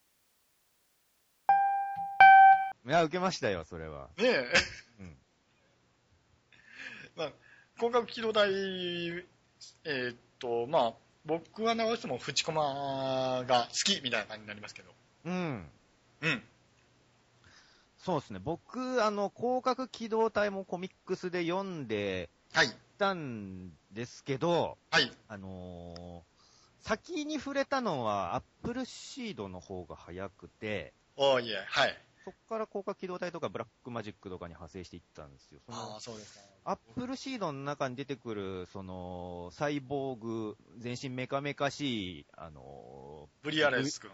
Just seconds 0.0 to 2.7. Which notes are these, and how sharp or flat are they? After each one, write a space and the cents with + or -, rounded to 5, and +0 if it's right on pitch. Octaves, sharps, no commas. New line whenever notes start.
G5 +20
G5 -20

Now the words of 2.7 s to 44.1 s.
いや、受けましたよ、それは。ねえ。うん。まあ、広角機動隊、えーっと、まあ、僕は直しても淵駒が好きみたいな感じになりますけど。うん。うん。そうですね。僕、あの、広角機動隊もコミックスで読んではい。たんですけど、はい。あのー先に触れたのはアップルシードの方が早くて、おーいえ、はい。そこから広角機動隊とかブラックマジックとかに派生していったんですよ。そあのあ、そうですか。アップルシードの中に出てくる、その、サイボーグ、全身メカメカしい、あのーブリアレス君。